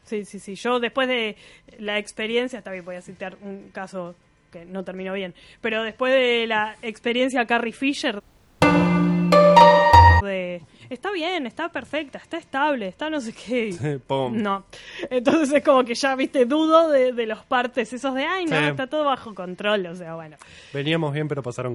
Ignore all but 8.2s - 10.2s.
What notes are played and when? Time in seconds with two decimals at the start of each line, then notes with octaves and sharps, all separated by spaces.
8.62 F3 D4
9.32 D5
9.56 D5 A#5
9.93 F2 A#5